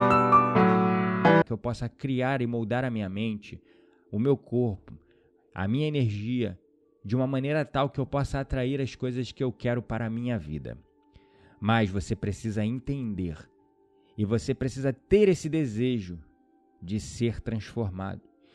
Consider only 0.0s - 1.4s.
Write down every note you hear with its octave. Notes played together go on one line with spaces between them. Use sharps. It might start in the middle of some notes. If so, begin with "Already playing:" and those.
Already playing: B2 G3 D6
E6
D6
A2 F#3
E3 G3